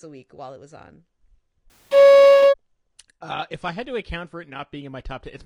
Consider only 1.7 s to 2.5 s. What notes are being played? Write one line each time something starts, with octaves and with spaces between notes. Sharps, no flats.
C#5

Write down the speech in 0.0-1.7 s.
a week while it was on.